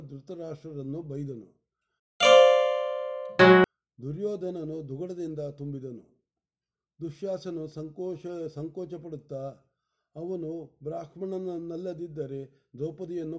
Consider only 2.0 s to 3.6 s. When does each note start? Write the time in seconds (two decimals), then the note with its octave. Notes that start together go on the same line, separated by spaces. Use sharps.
2.21 C5 D5 F5
3.39 F#3 G#3 F#4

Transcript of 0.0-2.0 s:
ಧೃತರಾಷ್ಟ್ರರನ್ನು ಬೈದನು.